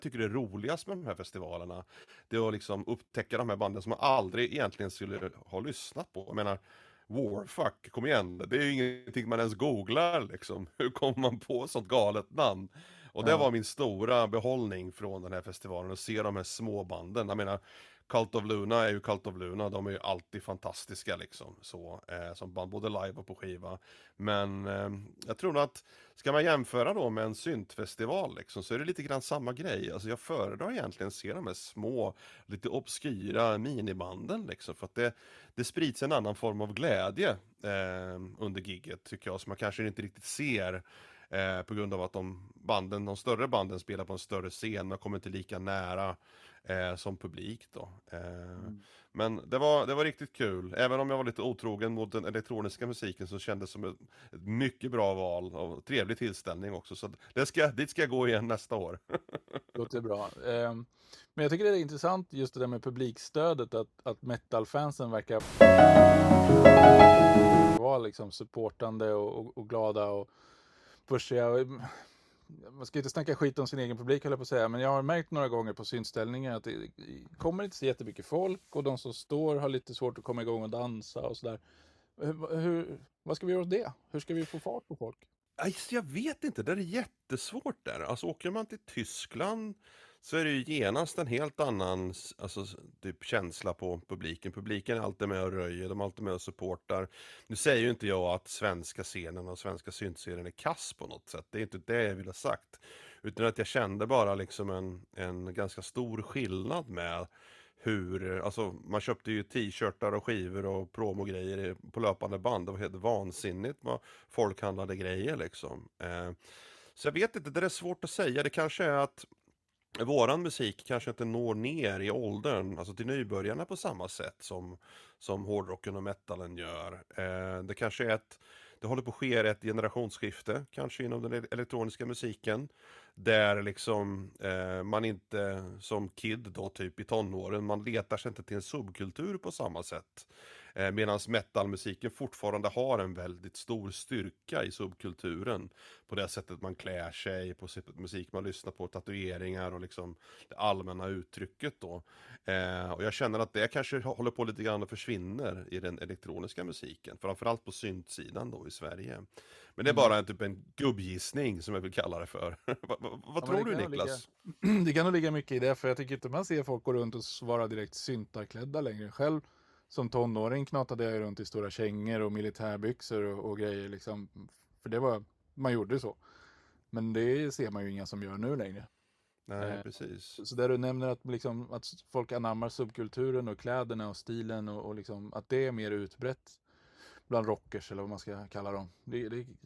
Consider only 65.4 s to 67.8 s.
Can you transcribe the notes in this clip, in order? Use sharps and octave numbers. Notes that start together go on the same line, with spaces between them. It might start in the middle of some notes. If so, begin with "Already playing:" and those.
F#2 C#5 E5
D#3 D#5 F#5
F#2 D#5 F#5
D#3
F#2
C#3 E3
F#2 C#5 E5
G#5
C#3 E3 D#5 F#5
G#2 E5 G#5
E3
G#2
E3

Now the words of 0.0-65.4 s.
tycker är roligast med de här festivalerna Det är att liksom upptäcka de här banden som man aldrig egentligen skulle ha lyssnat på. Jag menar Warfuck, kom igen, det är ju ingenting man ens googlar liksom. Hur kommer man på sånt galet namn? Och det var min stora behållning från den här festivalen, att se de här små banden. Jag menar, Cult of Luna är ju Cult of Luna, de är ju alltid fantastiska liksom. Så, eh, som band, både live och på skiva. Men eh, jag tror nog att, ska man jämföra då med en syntfestival liksom, så är det lite grann samma grej. Alltså jag föredrar egentligen att se de här små, lite obskyra minibanden liksom. För att det, det sprids en annan form av glädje eh, under gigget tycker jag, som man kanske inte riktigt ser Eh, på grund av att de, banden, de större banden spelar på en större scen, men kommer inte lika nära eh, som publik då. Eh, mm. Men det var, det var riktigt kul, även om jag var lite otrogen mot den elektroniska musiken så kändes det som ett, mycket bra val och trevlig tillställning också. Så det ska, dit ska jag gå igen nästa år. Låter bra. Ehm, men jag tycker det är intressant just det där med publikstödet, att, att metalfansen verkar